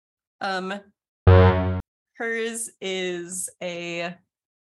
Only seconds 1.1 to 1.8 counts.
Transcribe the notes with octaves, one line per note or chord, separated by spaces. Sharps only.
F#2